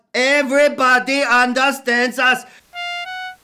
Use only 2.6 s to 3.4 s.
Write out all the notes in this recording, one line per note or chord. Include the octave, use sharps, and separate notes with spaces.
F5
F#5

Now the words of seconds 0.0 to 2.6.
Everybody understands us.